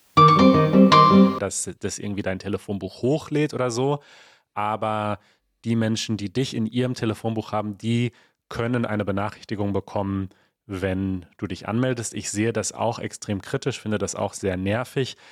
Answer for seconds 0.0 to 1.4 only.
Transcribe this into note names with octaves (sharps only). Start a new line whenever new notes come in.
D#3 D6
C#6
G3 C4 C6 D6
D#3
G3 C4
D#3 C6 D6
G3 C4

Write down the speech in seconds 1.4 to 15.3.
dass das irgendwie dein Telefonbuch hochlädt oder so. Aber die Menschen, die dich in ihrem Telefonbuch haben, die können eine Benachrichtigung bekommen, wenn du dich anmeldest. Ich sehe das auch extrem kritisch, finde das auch sehr nervig,